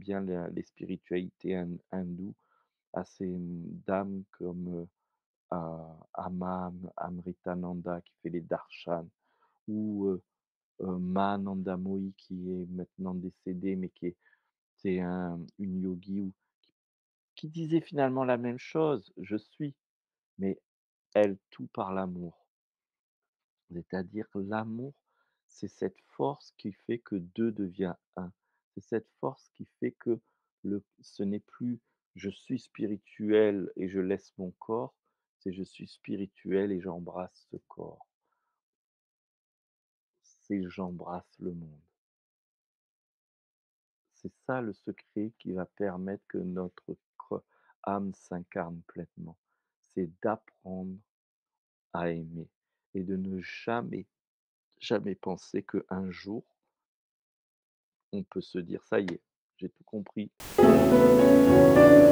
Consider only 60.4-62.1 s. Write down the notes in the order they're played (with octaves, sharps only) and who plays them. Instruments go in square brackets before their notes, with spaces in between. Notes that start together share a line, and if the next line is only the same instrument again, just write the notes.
[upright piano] G#4
E2 C#3 F#3 A3 A4
B3 B4
C#4 C#5
E2 C#3 F#3 C#4 C#5
D4 D5